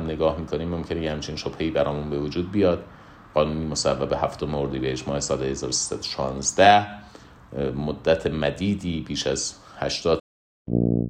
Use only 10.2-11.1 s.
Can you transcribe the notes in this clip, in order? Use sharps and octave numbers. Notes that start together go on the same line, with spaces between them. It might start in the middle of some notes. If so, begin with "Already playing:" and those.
A#1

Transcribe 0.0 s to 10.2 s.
نگاه می‌کنیم ممکنه یه همچین شبهی برامون به وجود بیاد. قانونی مصوب هفتم اردیبهشت ماه سال 1316 مدت مدیدی بیش از 80